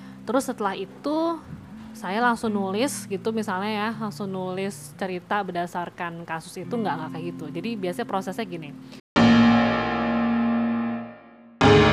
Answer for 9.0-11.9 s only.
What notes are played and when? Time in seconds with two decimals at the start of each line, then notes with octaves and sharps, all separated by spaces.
9.16 A1 A#2
11.61 G#1 D2 G#2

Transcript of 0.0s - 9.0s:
Terus setelah itu saya langsung nulis gitu misalnya ya langsung nulis cerita berdasarkan kasus itu nggak nggak kayak gitu jadi biasanya prosesnya gini